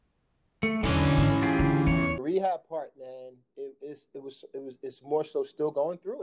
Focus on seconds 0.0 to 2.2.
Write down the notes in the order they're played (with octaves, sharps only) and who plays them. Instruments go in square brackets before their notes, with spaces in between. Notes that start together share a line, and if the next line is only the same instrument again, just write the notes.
[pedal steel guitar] A3
[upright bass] B1 E2 [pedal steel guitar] D3 D#5 [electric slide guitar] E3 C#4
[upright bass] G#2
[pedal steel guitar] F4 G4 G#4
[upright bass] D3
[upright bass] E2 [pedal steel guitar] C#5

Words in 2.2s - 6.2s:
rehab part, man, it is it was it was it's more so still going through